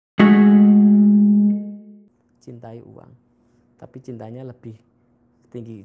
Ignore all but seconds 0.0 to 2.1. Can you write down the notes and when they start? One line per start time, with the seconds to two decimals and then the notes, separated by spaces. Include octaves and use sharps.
0.19 G#3 A3 F#4 G#4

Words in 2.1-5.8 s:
Cintai uang. Tapi cintanya lebih tinggi